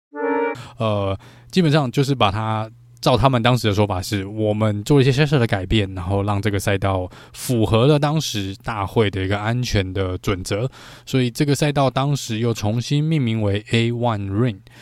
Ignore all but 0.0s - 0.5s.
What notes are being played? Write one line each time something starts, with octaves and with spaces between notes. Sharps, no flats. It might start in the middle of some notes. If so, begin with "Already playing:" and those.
C#4 D4 A4 A#4